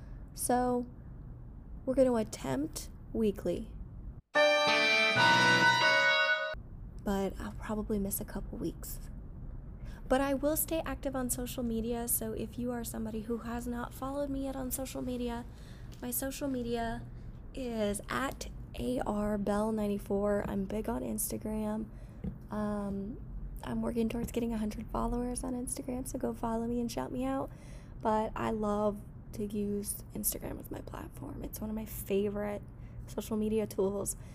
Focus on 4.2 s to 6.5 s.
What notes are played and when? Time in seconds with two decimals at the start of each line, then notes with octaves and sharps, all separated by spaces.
4.35 D4 G5 A5
4.68 A3 D#6
5.16 B1 E3 A#5 B5 F#6
5.81 C#5 D#5 F#6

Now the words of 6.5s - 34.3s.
but I'll probably miss a couple weeks. But I will stay active on social media, so if you are somebody who has not followed me yet on social media, my social media is at arbell94. I'm big on Instagram. Um, I'm working towards getting 100 followers on Instagram, so go follow me and shout me out. But I love to use Instagram as my platform. It's one of my favorite social media tools.